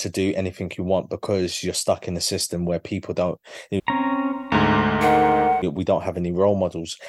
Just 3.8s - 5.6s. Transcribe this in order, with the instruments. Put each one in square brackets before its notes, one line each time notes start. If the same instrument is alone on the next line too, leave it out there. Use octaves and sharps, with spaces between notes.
[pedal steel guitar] C4 C#4 A#5
[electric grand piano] D2 G#2 [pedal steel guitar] A#5
[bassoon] D#3 [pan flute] F#5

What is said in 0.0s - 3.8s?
to do anything you want because you're stuck in a system where people don't, you